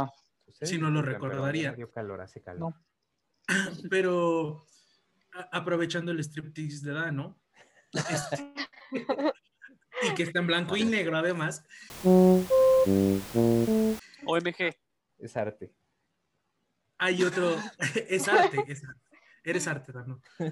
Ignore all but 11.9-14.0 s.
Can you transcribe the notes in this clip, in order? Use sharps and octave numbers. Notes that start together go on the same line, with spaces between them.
F#3
C5
G2
A#2
A3